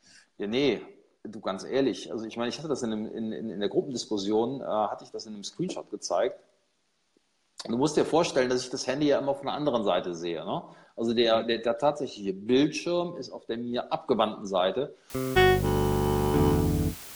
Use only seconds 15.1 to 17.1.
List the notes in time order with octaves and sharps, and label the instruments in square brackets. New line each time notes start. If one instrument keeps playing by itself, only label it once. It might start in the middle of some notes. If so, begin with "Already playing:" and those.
[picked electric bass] C3
[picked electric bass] G1 [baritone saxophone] F#4
[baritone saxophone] D2
[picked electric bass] G1 E2 D3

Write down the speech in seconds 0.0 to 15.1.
Ja, nee, du ganz ehrlich. Also ich meine, ich hatte das in, einem, in, in der Gruppendiskussion, äh, hatte ich das in einem Screenshot gezeigt. Du musst dir vorstellen, dass ich das Handy ja immer von der anderen Seite sehe. Ne? Also der, der, der tatsächliche Bildschirm ist auf der mir abgewandten Seite.